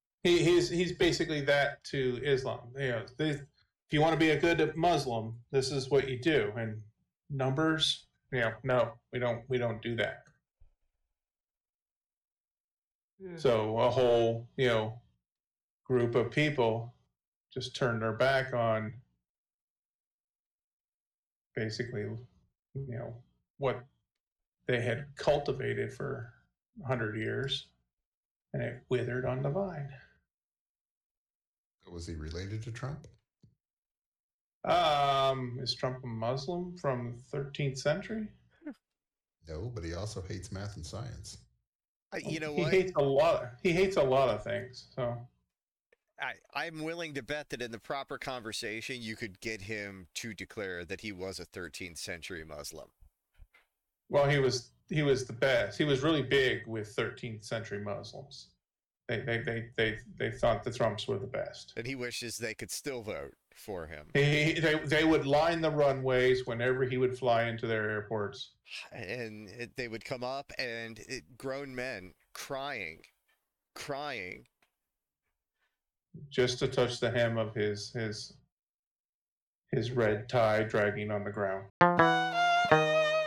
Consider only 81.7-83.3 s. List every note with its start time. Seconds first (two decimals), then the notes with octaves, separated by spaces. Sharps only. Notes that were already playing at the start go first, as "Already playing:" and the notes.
81.81 F3
81.99 E3 F#5
82.35 F5
82.72 D#3 D#5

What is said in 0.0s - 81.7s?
He, he's he's basically that to Islam. You know, they, if you want to be a good Muslim, this is what you do. And numbers, you know, no, we don't we don't do that. Hmm. So a whole you know group of people just turned their back on basically you know what they had cultivated for 100 years and it withered on the vine Was he related to Trump? Um, is Trump a Muslim from the 13th century? No, but he also hates math and science. Uh, you know he what? hates a lot. He hates a lot of things. So I, I'm willing to bet that in the proper conversation, you could get him to declare that he was a 13th century Muslim. well, he was he was the best. He was really big with 13th century Muslims. They they they they, they thought the Trumps were the best. And he wishes they could still vote for him. He, they they would line the runways whenever he would fly into their airports. And it, they would come up and it, grown men crying, crying. just to touch the hem of his his his red tie dragging on the ground.